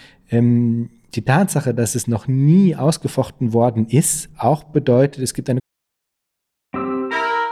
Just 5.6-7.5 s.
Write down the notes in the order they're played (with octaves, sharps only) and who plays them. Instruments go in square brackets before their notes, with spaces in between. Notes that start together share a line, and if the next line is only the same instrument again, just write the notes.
[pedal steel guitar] C4 G4 E6
[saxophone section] E4 A#4 [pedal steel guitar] A#5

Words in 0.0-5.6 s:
ähm, die Tatsache, dass es noch nie ausgefochten worden ist, auch bedeutet, es gibt eine